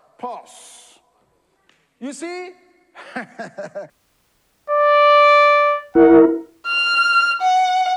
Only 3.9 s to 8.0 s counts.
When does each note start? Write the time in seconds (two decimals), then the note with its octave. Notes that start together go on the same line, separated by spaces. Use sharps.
4.70 D5
5.95 E4 A#4 F#5
6.67 F6
7.42 F#5